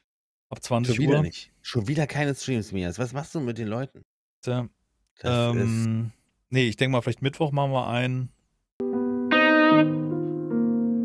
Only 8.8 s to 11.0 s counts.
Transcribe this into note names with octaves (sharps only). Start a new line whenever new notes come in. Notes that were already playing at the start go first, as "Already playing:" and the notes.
Already playing: B3 G4
B3
C4 D#4
D#3
F4
A#3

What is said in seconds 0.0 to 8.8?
ab 20 Schon wieder Uhr. nicht. Schon wieder keine Streams mehr. Was machst du mit den Leuten? Tja, Das ist, ähm, nee, ich denke mal, vielleicht Mittwoch machen wir einen.